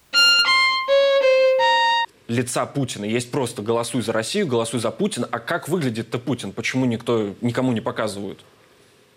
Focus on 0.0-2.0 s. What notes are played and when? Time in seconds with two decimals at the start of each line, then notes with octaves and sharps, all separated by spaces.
0.14 F6
0.47 C6
0.89 C#5
1.22 C5
1.60 A#5